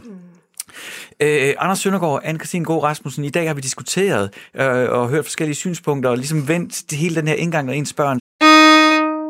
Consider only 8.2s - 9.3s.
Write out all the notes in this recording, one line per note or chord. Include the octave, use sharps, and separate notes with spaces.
D#4 D#6